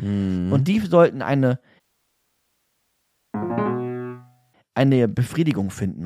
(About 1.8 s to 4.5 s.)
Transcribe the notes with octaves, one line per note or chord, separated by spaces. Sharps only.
G#2
F3
A#2
G#3
B2